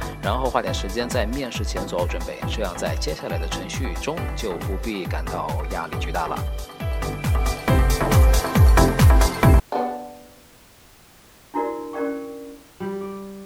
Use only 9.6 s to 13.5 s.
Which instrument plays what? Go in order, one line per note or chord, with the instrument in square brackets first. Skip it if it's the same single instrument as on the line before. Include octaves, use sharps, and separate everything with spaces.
[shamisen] B3 D4
[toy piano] D4 E4 F#4 A#4 D5
C#4 A#4 D5 G5 C#6
[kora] G3
D5